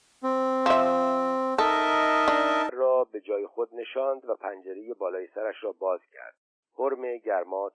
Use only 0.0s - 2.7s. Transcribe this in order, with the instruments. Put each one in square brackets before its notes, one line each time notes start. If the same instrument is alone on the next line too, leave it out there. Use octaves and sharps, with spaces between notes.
[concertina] C4
[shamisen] F3 E5
[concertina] D#4 A5 [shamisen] A4 [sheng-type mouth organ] A#4 D#5 E5
[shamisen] D4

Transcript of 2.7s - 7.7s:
را به جای خود نشاند و پنجره بالای سرش را باز کرد. حرم گرما